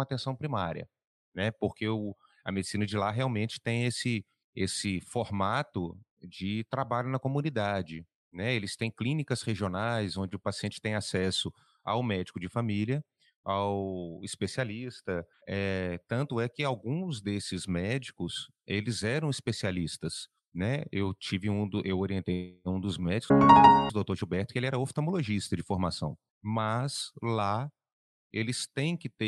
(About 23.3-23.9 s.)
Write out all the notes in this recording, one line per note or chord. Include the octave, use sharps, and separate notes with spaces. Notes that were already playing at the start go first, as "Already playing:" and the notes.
Already playing: C#2 C#3 G#3 C#4
C#6
A#5
G#5
A#5